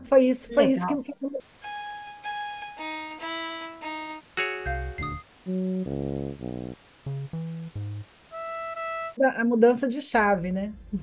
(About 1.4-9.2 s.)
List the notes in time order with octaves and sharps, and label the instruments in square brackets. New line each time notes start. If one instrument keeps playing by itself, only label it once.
[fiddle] G#5
G#5
D#4
E4
D#4
[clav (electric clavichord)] F#4 G#4 C#5 [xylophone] E6 C#7
[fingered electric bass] C2 [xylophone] F5 G6
[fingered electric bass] D#1 D2 D4 [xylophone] D#6 C7
[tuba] F#3
C#2
B1
[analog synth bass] C#3
E3
G#2
[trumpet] E5
E5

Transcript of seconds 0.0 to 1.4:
Foi isso, foi isso que fez